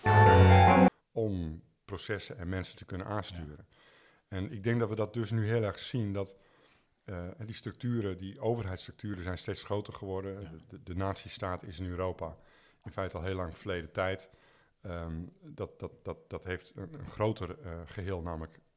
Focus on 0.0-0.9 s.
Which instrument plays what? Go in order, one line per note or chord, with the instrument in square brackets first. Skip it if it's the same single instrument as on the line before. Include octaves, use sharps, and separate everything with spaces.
[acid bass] G#2 [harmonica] A3 F#4 [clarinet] A5
[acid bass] F#2 [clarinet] B4 [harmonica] F#5 A5 [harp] A#5 F6
[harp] F5 G5 G#5
[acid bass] F#3 [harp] C4 C#4 D7